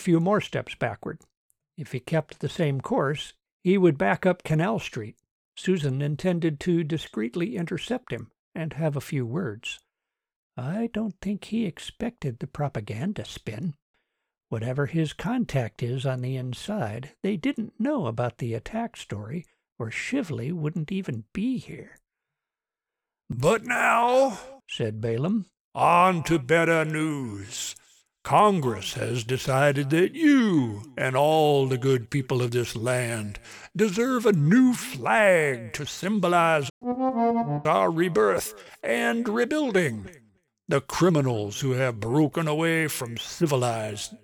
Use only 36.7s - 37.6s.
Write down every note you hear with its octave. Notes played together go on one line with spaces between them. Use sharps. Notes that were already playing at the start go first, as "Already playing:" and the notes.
B3
C4
A#3
A#3
D3